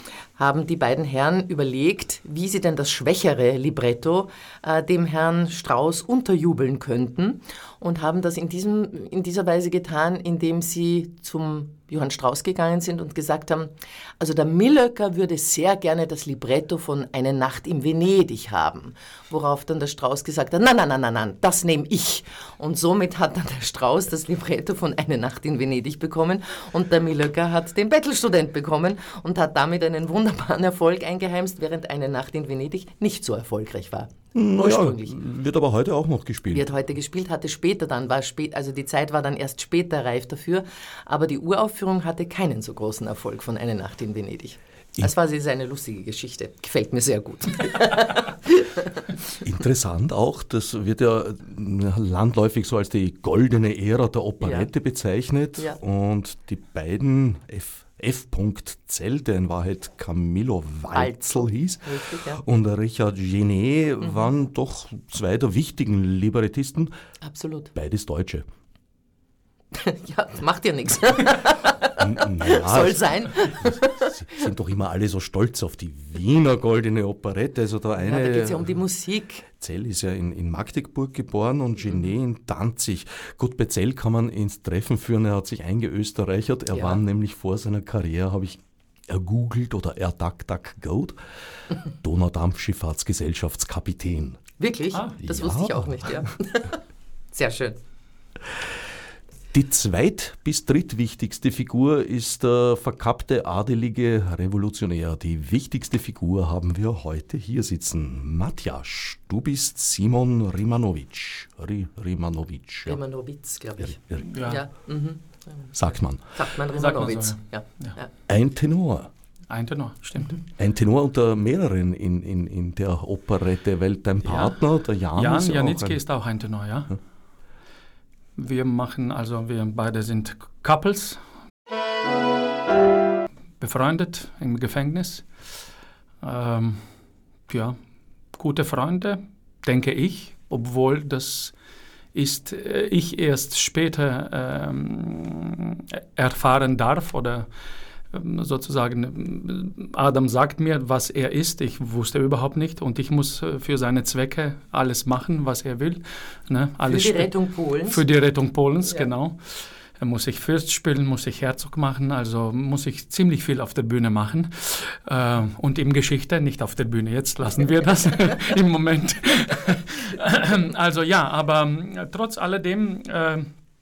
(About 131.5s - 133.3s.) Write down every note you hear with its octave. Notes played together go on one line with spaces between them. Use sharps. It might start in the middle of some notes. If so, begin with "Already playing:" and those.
A3 B4
C#3 B3 E4
G3 F4 G4 E5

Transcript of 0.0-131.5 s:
haben die beiden Herren überlegt, wie sie denn das schwächere Libretto äh, dem Herrn Strauss unterjubeln könnten und haben das in, diesem, in dieser Weise getan, indem sie zum Johann Strauss gegangen sind und gesagt haben, also der Millöcker würde sehr gerne das Libretto von Eine Nacht in Venedig haben. Worauf dann der Strauss gesagt hat, nein, nein, nein, nein, nein, das nehme ich. Und somit hat dann der Strauss das Libretto von Eine Nacht in Venedig bekommen und der Millöcker hat den Bettelstudent bekommen und hat damit einen wunderbaren Erfolg eingeheimst, während Eine Nacht in Venedig nicht so erfolgreich war. Ursprünglich. Ja, wird aber heute auch noch gespielt. Wird heute gespielt, hatte später dann, war spät, also die Zeit war dann erst später reif dafür, aber die Uraufführung hatte keinen so großen Erfolg von Eine Nacht in Venedig. Das war sie eine lustige Geschichte. Gefällt mir sehr gut. Interessant auch, das wird ja landläufig so als die goldene Ära der Operette ja. bezeichnet. Ja. Und die beiden F F. Zell, der in Wahrheit Camillo Walzel hieß, Richtig, ja. und Richard Genet mhm. waren doch zwei der wichtigen Librettisten. Absolut. Beides Deutsche. ja, macht ja nichts. Ja, Soll sein. Sie sind doch immer alle so stolz auf die Wiener Goldene Operette. Also da eine, ja, da geht es ja um die Musik. Zell ist ja in, in Magdeburg geboren und Genet in Danzig. Gut, bei Zell kann man ins Treffen führen, er hat sich eingeösterreichert. Er ja. war nämlich vor seiner Karriere, habe ich ergoogelt oder erduck-duck-goat, Donaudampfschifffahrtsgesellschaftskapitän. Wirklich? Ah, das ja. wusste ich auch nicht, ja. Sehr schön. Die zweit- bis drittwichtigste Figur ist der verkappte adelige Revolutionär. Die wichtigste Figur haben wir heute hier sitzen. Matjasch, du bist Simon Rimanovic. Rimanovic. Ja. Rimanowitz, glaube ich. Ja. ja. Mhm. Sagt man. Sagt man Rimanowitz. So, ja. Ja. Ein Tenor. Ein Tenor, stimmt. Ein Tenor unter mehreren in, in, in der Operette, weil dein Partner, der Jan, Jan ist Janitzki ist auch ein Tenor, ja. Wir machen, also wir beide sind Couples,